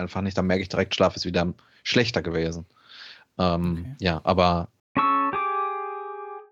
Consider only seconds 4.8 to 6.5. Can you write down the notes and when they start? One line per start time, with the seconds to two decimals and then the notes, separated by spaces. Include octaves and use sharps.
4.97 C#4 G#4 A5 C#6 E6
5.33 G4 G#4 D6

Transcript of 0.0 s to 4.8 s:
einfach nicht. Dann merke ich direkt, Schlaf ist wieder schlechter gewesen. Ähm, okay. Ja, aber